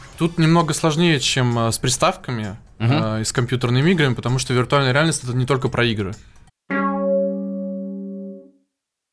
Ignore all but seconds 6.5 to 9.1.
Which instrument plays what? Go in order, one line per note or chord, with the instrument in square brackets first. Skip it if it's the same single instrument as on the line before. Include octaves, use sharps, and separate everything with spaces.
[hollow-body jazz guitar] G3 [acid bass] C#4